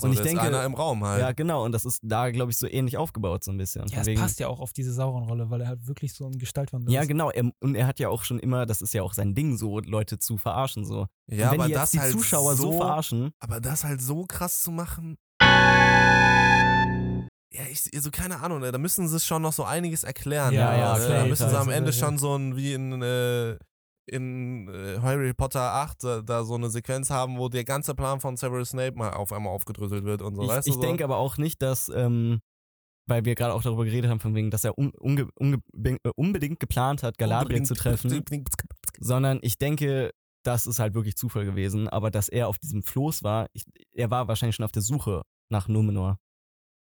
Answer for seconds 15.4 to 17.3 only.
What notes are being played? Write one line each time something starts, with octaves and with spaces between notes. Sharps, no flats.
B1 F#2 B2 B4 C#5 G#5 A5